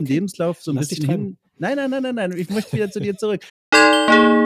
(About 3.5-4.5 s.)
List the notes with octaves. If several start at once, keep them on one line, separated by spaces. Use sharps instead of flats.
D#4 A4 D5 C6 G#6
G7
A#3 D#4 G#4